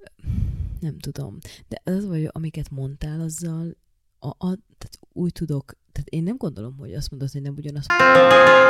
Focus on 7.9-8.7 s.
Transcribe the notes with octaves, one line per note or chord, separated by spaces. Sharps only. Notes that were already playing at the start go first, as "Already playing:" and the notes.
Already playing: F4
C4
F3
G#4
F4